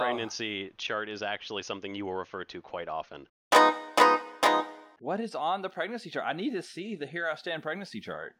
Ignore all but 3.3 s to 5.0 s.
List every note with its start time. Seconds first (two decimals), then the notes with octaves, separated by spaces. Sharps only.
3.52 F3 G#3 B3 D#4
3.97 F3 G#3 B3 D#4
4.43 F3 G#3 B3 D#4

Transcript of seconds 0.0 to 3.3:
pregnancy chart is actually something you will refer to quite often.